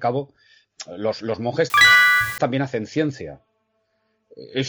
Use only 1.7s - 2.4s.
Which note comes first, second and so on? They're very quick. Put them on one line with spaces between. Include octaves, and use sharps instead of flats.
D6 G#6 B6 F#6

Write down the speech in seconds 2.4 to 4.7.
también hacen ciencia. Es